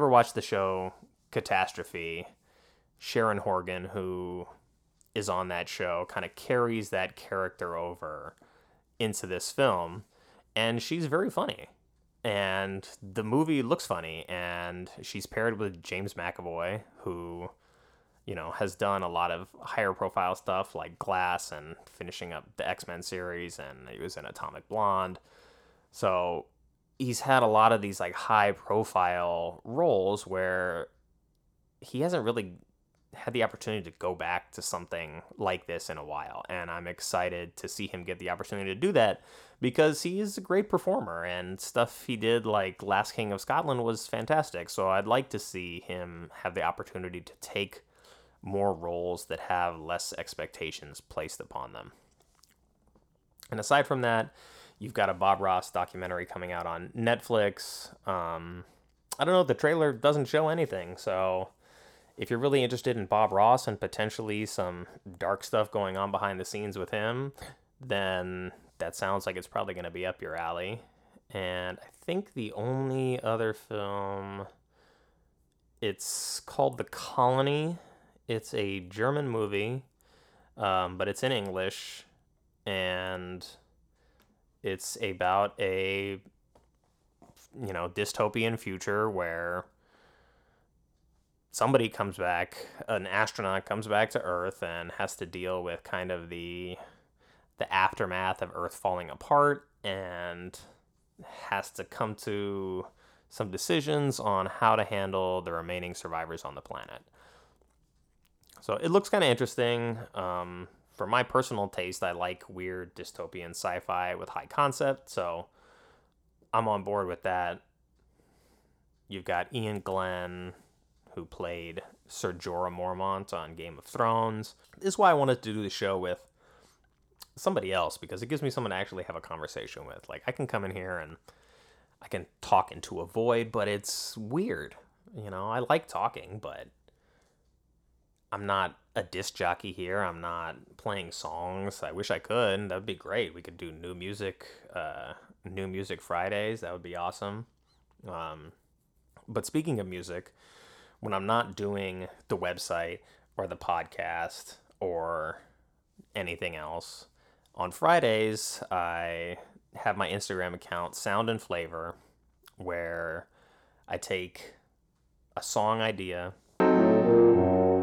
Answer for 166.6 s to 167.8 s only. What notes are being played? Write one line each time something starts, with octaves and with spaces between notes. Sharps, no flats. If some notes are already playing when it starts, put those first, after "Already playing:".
Already playing: F#3 C4 D#4 A4
A2
A#2
F#2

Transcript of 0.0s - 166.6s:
ever watch the show Catastrophe, Sharon Horgan, who is on that show, kind of carries that character over into this film, and she's very funny. And the movie looks funny, and she's paired with James McAvoy, who, you know, has done a lot of higher profile stuff like Glass and finishing up the X Men series, and he was in Atomic Blonde. So he's had a lot of these like high profile roles where he hasn't really had the opportunity to go back to something like this in a while. And I'm excited to see him get the opportunity to do that because he is a great performer and stuff he did like Last King of Scotland was fantastic. So I'd like to see him have the opportunity to take more roles that have less expectations placed upon them. And aside from that, you've got a Bob Ross documentary coming out on Netflix. Um, I don't know, the trailer doesn't show anything, so if you're really interested in Bob Ross and potentially some dark stuff going on behind the scenes with him, then that sounds like it's probably going to be up your alley. And I think the only other film, it's called The Colony. It's a German movie, um, but it's in English, and it's about a you know dystopian future where somebody comes back, an astronaut comes back to Earth and has to deal with kind of the the aftermath of Earth falling apart and has to come to some decisions on how to handle the remaining survivors on the planet. So it looks kind of interesting. Um, for my personal taste, I like weird dystopian sci-fi with high concept, so I'm on board with that. You've got Iain Glen, who played Ser Jorah Mormont on Game of Thrones. This is why I wanted to do the show with somebody else because it gives me someone to actually have a conversation with. Like I can come in here and I can talk into a void, but it's weird. You know, I like talking, but I'm not a disc jockey here. I'm not playing songs. I wish I could. That would be great. We could do new music, uh, new music Fridays. That would be awesome. Um, but speaking of music, when I'm not doing the website or the podcast or anything else. On Fridays, I have my Instagram account, Sound and Flavor, where I take a song idea